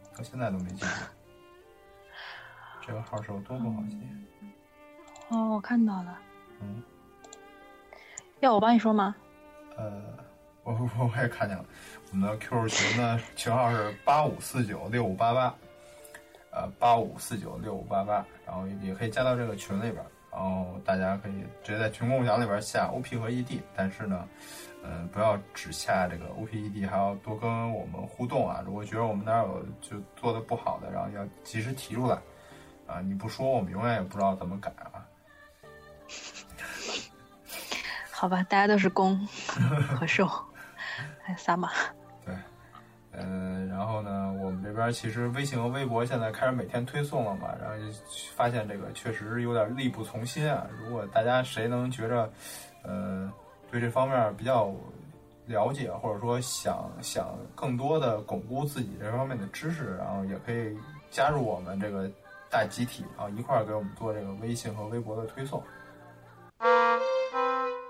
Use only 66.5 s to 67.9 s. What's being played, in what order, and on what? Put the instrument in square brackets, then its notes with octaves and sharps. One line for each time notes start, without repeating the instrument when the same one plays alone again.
[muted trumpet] A#3 [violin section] B4
[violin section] C5
[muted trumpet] C4 [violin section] B4